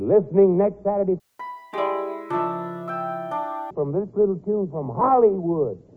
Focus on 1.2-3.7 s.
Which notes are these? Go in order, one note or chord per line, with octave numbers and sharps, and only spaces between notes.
B5
G#3 E4 G4 D5
C#3 F3 D4 F4 E5
G5 E6
D4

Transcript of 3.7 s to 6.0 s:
from this little tune from Hollywood.